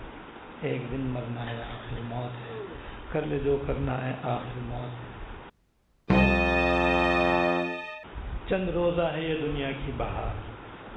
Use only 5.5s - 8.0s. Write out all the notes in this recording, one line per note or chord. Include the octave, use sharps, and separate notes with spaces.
C2 F2 D#5 A5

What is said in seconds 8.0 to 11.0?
چند روزہ ہے یہ دنیا کی بہار۔